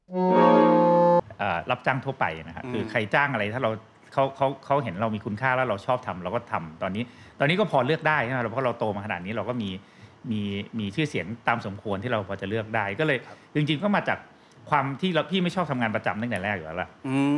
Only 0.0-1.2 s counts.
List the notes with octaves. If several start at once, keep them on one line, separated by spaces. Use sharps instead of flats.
F#3
F3 A#3 D#4 G#4 C#5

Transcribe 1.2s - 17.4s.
เอ่อรับจ้างทั่วไปนะครับอืมคือใครจ้างอะไรถ้าเราเขาเขาเขาเห็นเรามีคุณค่าแล้วเราชอบทำเราก็ทำตอนนี้ตอนนี้ก็พอเลือกได้ใช่ไหมเพราะเราโตมาขนาดนี้เราก็มีมีมีชื่อเสียงตามสมควรที่เราพอจะเลือกได้ก็เลยจริง ๆ ก็มาจากความที่เราพี่ไม่ชอบทำงานประจำตั้งแต่แรกอยู่แล้วล่ะอื